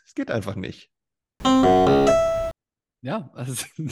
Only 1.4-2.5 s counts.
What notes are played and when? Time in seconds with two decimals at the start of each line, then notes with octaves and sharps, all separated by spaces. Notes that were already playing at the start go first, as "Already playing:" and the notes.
1.45 C4
1.63 F#2
1.87 C#2
2.07 E5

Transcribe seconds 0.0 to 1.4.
Es geht einfach nicht.